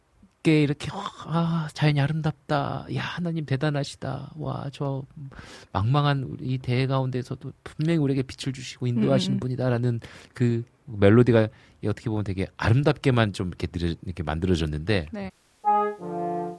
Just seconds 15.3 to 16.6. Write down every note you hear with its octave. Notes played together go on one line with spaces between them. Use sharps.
G#3 G#4
G2 D3 F3